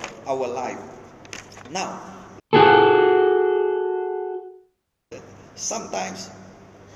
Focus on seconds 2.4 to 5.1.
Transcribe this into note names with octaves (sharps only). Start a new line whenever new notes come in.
F#4 G#4 A4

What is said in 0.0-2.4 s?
our life. Now,